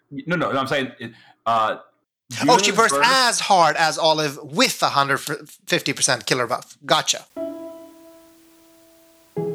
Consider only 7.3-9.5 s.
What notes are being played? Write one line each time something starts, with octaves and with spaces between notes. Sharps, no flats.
E4
E3 G#4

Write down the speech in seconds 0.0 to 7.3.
No, no, no I'm saying it, uh, oh, she burst as hard as Olive with a hundred fifty percent killer buff. Gotcha.